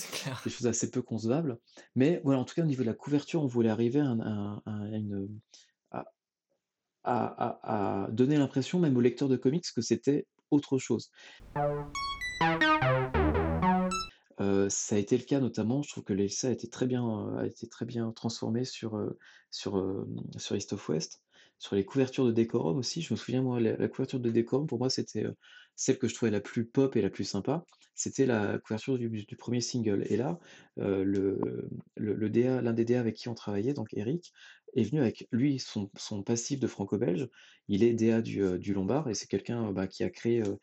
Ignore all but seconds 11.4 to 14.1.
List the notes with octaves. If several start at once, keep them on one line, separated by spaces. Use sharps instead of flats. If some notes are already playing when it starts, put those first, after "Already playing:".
D3
C#6
B6
E3
D#4
C3
D#2
E2
F#3
E6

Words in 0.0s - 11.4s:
des choses assez peu concevables. Mais voilà, en tout cas, au niveau de la couverture, on voulait arriver à, une, à, à, à donner l'impression, même aux lecteurs de comics, que c'était autre chose.